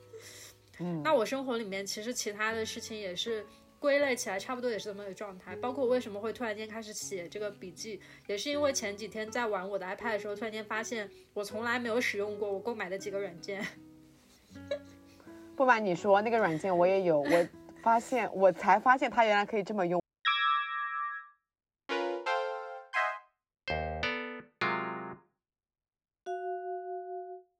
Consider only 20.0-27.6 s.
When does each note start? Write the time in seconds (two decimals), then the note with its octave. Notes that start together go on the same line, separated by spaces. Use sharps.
20.25 D6 E6 G#6 A#6
21.89 C#4 F4 A#4 B4
22.26 A4 C5 F5 G5
22.93 D#5 E5 F#5 G#5 C6 G6
23.68 D#2 C5
24.03 B3 A4 D5 A#5
24.61 C3 F#3 G#3 F4 A#4
26.26 F#4 F5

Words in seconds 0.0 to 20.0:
嗯，那我生活里面其实其他的事情也是 归类起来差不多也是这么个状态，包括我为什么会突然间开始写这个笔记，也是因为前几天在玩我的 iPad 的时候，突然间发现我从来没有使用过我购买的几个软件。不瞒你说，那个软件我也有，我发现我才发现它原来可以这么用。